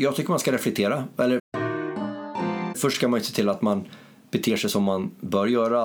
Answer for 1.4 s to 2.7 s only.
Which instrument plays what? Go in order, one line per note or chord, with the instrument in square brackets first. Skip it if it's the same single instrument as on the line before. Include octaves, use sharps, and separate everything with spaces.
[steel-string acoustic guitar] D#3 D#4 F4 [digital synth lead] F#4 [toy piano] E5 C6 D6
[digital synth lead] G#3 [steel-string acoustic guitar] D4
[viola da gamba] F3 G#3 [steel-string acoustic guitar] B3 C4 G4 [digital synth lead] A5 [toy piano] A#5